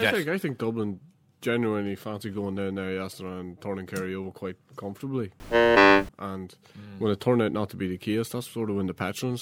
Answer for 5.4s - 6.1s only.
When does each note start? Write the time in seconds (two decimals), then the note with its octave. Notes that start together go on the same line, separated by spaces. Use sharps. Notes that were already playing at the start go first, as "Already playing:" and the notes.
5.53 A#2
5.76 G2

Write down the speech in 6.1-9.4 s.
And when it turned out not to be the case, that's sort of when the petulance